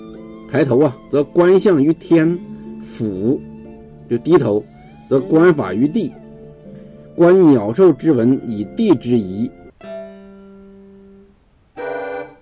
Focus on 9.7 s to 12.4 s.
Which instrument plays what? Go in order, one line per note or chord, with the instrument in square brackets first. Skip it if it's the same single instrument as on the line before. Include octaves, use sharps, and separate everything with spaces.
[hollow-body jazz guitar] G3 E5
[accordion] C#3 D4 G5 [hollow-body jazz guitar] E4 A#4 [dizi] B4